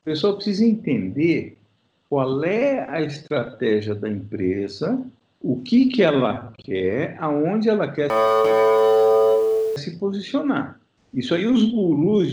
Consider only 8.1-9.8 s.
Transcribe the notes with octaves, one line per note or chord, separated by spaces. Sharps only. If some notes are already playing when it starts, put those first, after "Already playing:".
Already playing: A2
A2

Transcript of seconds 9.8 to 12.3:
se posicionar. Isso aí os gurus